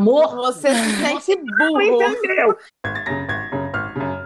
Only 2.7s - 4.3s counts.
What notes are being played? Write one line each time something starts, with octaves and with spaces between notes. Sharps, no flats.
G#1 G#6
A6
F#2 C#3 A#6
G#1 G#6
F#2 C#3
G#1 F6
F#2 C#3